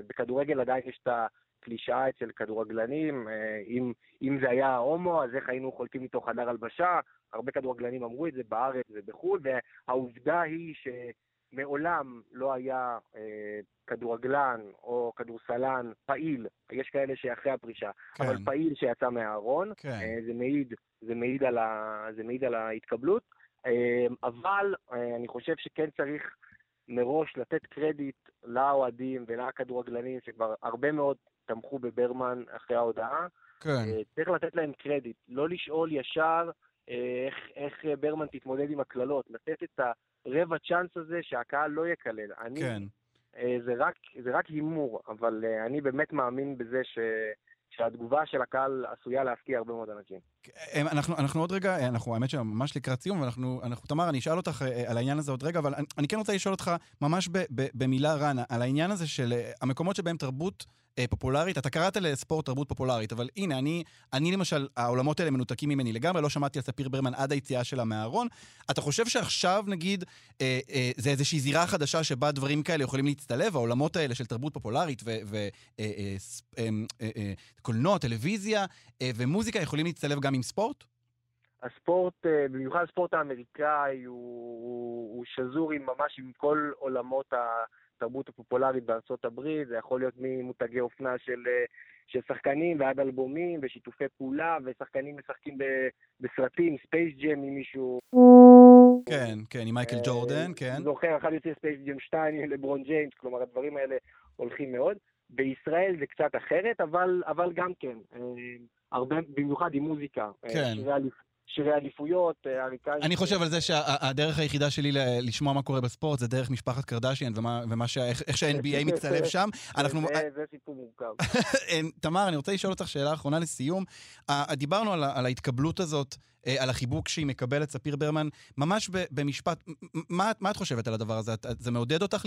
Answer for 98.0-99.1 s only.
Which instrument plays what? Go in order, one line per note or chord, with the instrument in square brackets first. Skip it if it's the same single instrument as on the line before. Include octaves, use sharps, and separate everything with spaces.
[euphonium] B3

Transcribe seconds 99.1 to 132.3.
כן, כן, עם מייקל אה, ג'ורדן, כן. זוכר, אחד יוצא ספייס ג'ם 2 עם לברון ג'יימס, כלומר הדברים האלה הולכים מאוד. בישראל זה קצת אחרת, אבל, אבל גם כן, אה, הרבה, במיוחד עם מוזיקה. אה, כן. אליפ- שירי אליפויות, אה, אריקאים. אני חושב על זה שהדרך היחידה שלי לשמוע מה קורה בספורט זה דרך משפחת קרדשיאן ומה, ומה שה- איך איך שה-NBA מצטלב שם. זה, סיפור מורכב. אה, תמר, אני רוצה לשאול אותך שאלה אחרונה לסיום. אה, דיברנו על, ההתקבלות הזאת, אה, על החיבוק שהיא מקבלת, ספיר ברמן. ממש במשפט, מה, את- חושבת על הדבר הזה? זה מעודד אותך